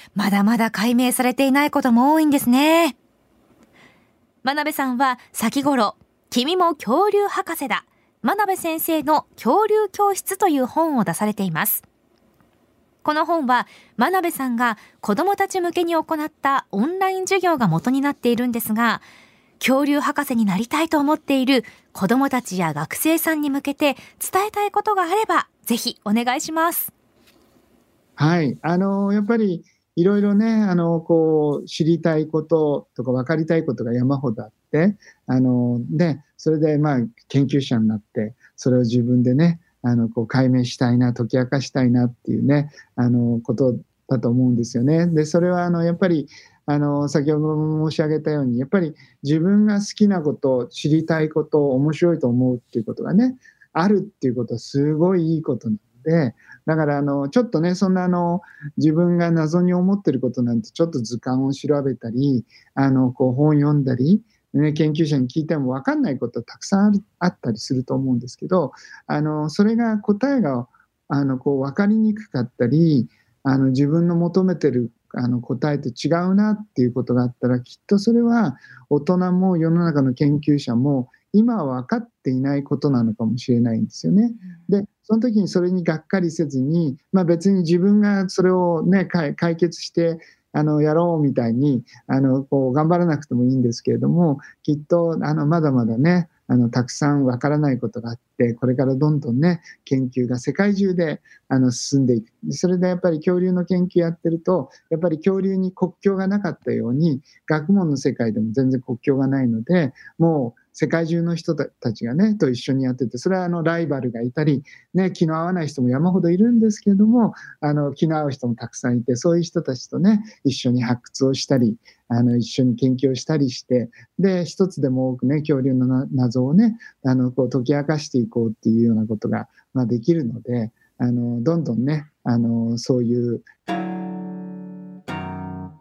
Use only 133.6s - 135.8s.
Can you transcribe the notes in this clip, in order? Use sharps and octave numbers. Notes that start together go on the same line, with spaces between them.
D3 F#3 E4 F5 A#5
F#2 D#3 A#5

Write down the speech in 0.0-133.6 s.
まだまだ解明されていないことも多いんですね。真鍋さんは先頃、君も恐竜博士だ。真鍋先生の恐竜教室という本を出されています。この本は、真鍋さんが子供たち向けに行ったオンライン授業が元になっているんですが、恐竜博士になりたいと思っている子供たちや学生さんに向けて伝えたいことがあれば、ぜひお願いします。はい。あの、やっぱり、いろいろね、あの、こう、知りたいこととか分かりたいことが山ほどあって、あの、で、それで、まあ、研究者になって、それを自分でね、あの、こう解明したいな、解き明かしたいなっていうね、あの、ことだと思うんですよね。で、それは、あの、やっぱり、あの、先ほども申し上げたように、やっぱり自分が好きなこと、知りたいこと、面白いと思うっていうことがね、あるっていうことはすごいいいことなので、だからあの、ちょっとね、そんなあの、自分が謎に思ってることなんてちょっと図鑑を調べたり、あの、こう本読んだり、ね、研究者に聞いても分かんないことたくさんあったりすると思うんですけど、あの、それが答えが、あの、こう分かりにくかったり、あの、自分の求めてるあの答えと違うなっていうことがあったらきっとそれは大人も世の中の研究者も今は分かっていないことなのかもしれないんですよね。でその時にそれにがっかりせずに、まあ、別に自分がそれを、ね、解決してあの、やろうみたいに、あの、こう、頑張らなくてもいいんですけれども、きっと、あの、まだまだね、あの、たくさんわからないことがあって、これからどんどんね、研究が世界中で、あの、進んでいく。それでやっぱり恐竜の研究やってると、やっぱり恐竜に国境がなかったように、学問の世界でも全然国境がないので、もう、世界中の人たちがね、と一緒にやってて、それはあのライバルがいたり、ね、気の合わない人も山ほどいるんですけども、あの気の合う人もたくさんいて、そういう人たちとね、一緒に発掘をしたり、あの一緒に研究をしたりして、で、一つでも多くね、恐竜の謎をね、あのこう解き明かしていこうっていうようなことが、まあ、できるので、あのどんどんね、あのそういう